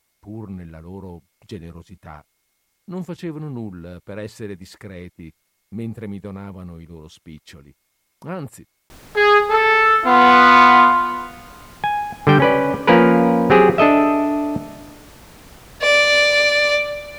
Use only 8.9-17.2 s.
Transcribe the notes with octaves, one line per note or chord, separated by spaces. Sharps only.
G#4
A4
B3 F4
G#5
D3 G3 G5
C#4 B4 D5
F3 A#3 C#4 A#4 B4
F#3 C4 G4 G#4
D4 A4 D#5 E5
D5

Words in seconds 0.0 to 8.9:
pur nella loro generosità, non facevano nulla per essere discreti mentre mi donavano i loro spiccioli. Anzi,